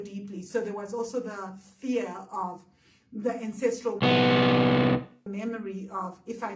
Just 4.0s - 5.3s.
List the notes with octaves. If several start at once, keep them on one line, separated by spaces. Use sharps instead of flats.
C2 B3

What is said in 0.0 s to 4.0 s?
deeply. So there was also the fear of the ancestral